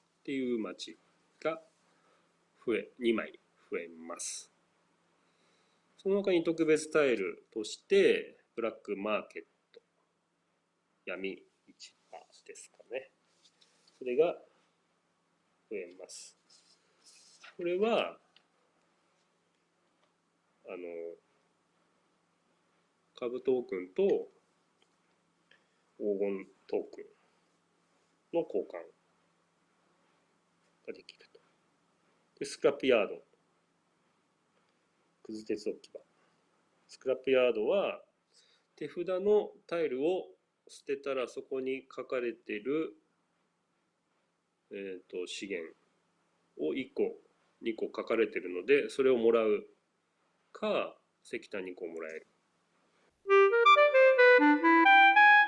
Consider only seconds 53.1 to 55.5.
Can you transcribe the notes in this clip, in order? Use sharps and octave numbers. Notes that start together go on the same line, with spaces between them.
G4
A#4
D6
D5
C5
B4
D4
E4
G5
G#5